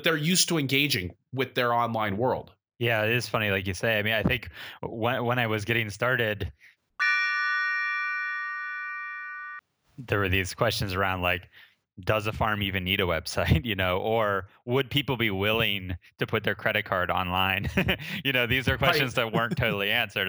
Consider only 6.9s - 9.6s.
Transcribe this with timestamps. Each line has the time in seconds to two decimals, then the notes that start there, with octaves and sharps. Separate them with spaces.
7.00 D6 F#6 A6 A#6 D7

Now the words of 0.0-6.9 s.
they're used to engaging with their online world. Yeah, it is funny, like you say. I mean, I think when when I was getting started,